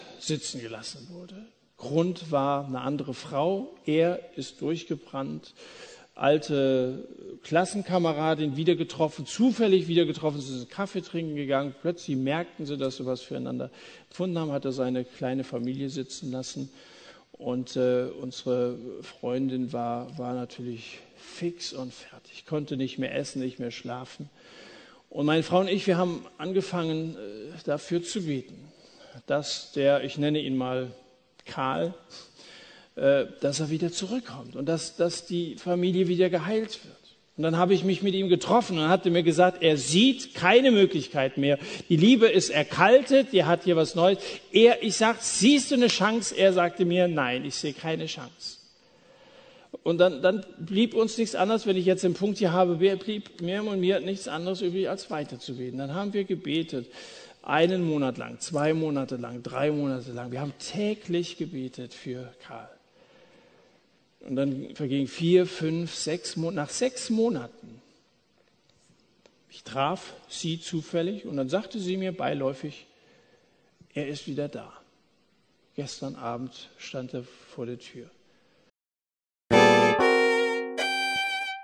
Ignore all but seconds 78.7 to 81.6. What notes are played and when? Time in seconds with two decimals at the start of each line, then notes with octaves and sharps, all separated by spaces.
79.51 A#2 G3 B3 G#4 A4 D5
79.99 C4 F#4 A#4
80.77 G5